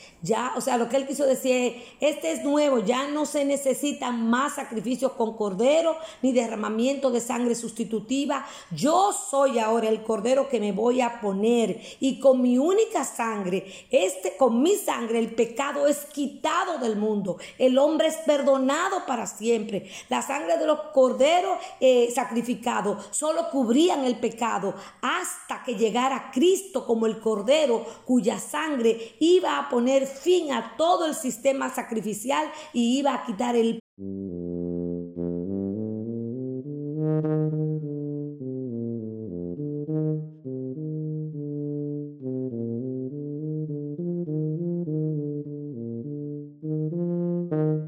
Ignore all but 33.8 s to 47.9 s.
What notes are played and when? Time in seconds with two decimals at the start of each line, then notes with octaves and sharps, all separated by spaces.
33.99 G2
34.29 F2
35.17 F2
35.46 G2
35.75 A2
36.05 A#2
36.34 C3
36.64 D3
36.94 D#3
37.23 D#3
37.52 D#3
37.82 D3
38.41 C3
38.70 A#2
38.99 A2
39.28 F2
39.57 D3
39.88 D#3
40.45 C3
40.75 D#3
41.34 D3
42.21 C3
42.51 A#2
42.80 C3
43.11 D3
43.39 D#3
43.69 D3
43.98 F3
44.27 D#3
44.57 F3
44.87 D#3
45.16 D3
45.46 D3
45.74 A#2
46.04 D3
46.63 D#3
46.92 F3
47.51 D#3